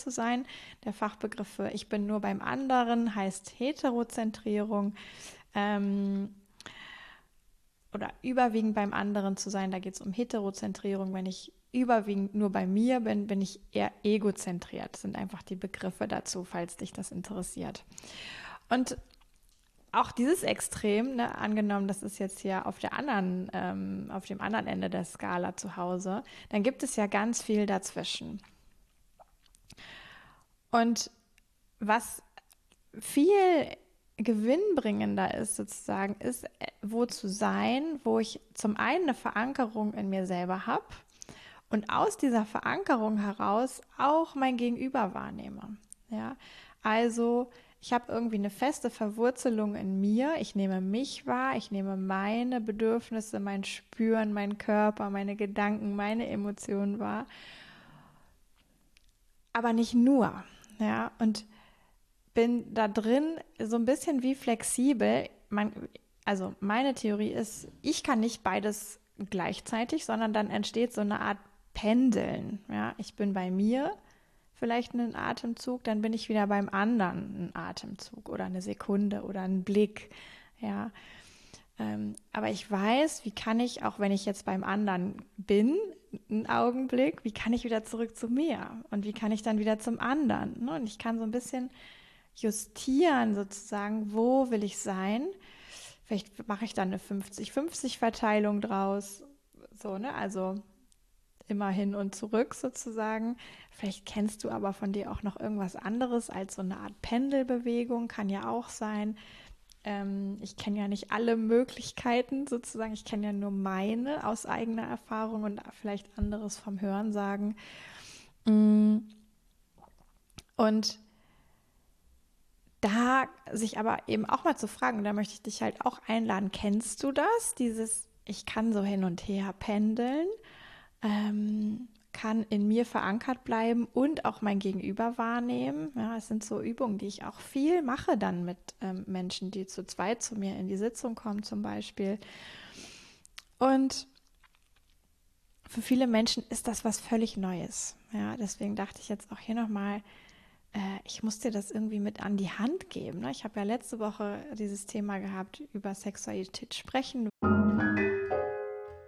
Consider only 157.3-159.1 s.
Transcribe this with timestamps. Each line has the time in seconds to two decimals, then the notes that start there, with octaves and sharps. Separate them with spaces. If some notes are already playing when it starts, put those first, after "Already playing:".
157.42 F#1 F#2 G#3 A3 D#6 F6
157.77 G#2 F#6 G#6
157.97 G4 A6 B6 D#7
158.30 G#4 C5 D5 F#5